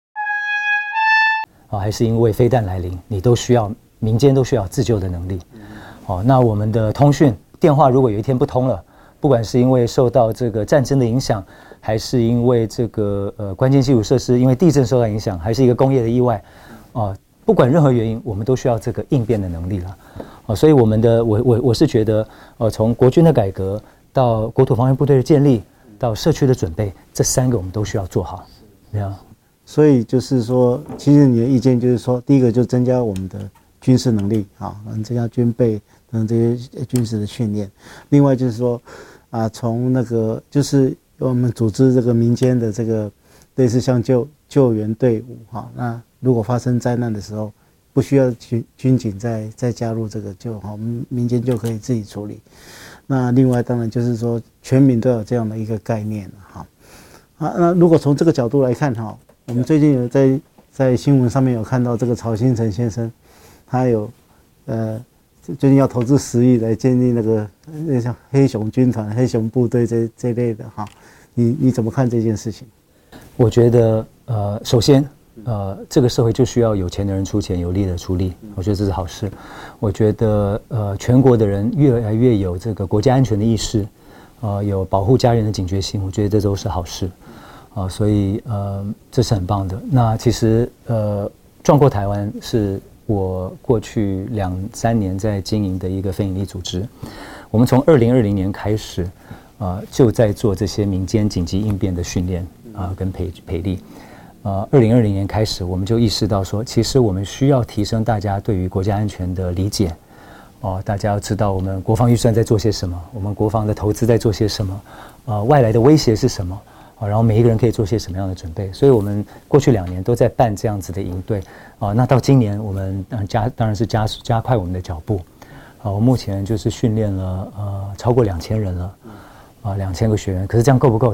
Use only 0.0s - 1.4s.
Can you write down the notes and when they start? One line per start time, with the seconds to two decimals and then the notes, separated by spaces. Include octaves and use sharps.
0.18 G#5
0.94 A5